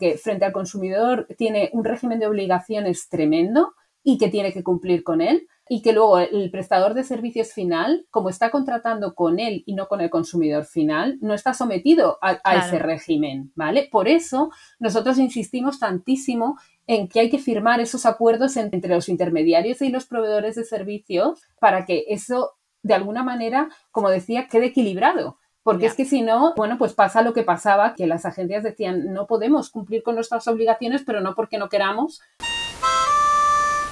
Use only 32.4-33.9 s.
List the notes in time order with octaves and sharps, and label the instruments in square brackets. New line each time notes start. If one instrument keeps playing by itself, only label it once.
[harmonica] A#5
C5 E5
D5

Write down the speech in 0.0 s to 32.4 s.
que frente al consumidor tiene un régimen de obligaciones tremendo y que tiene que cumplir con él y que luego el prestador de servicios final, como está contratando con él y no con el consumidor final, no está sometido a, ese régimen, ¿vale? Por eso nosotros insistimos tantísimo en que hay que firmar esos acuerdos entre los intermediarios y los proveedores de servicios para que eso, de alguna manera, como decía, quede equilibrado. Porque es que si no, bueno, pues pasa lo que pasaba, que las agencias decían, no podemos cumplir con nuestras obligaciones, pero no porque no queramos,